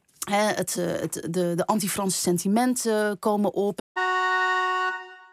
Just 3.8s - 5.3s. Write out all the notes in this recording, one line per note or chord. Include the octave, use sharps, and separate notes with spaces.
F#4 A#5